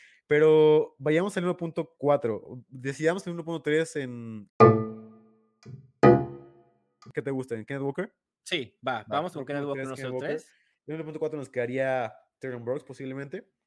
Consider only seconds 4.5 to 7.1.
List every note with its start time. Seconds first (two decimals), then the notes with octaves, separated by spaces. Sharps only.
4.61 A2
6.03 C#2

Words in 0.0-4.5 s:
Pero vayamos al 1.4. Decidamos el 1.3 en.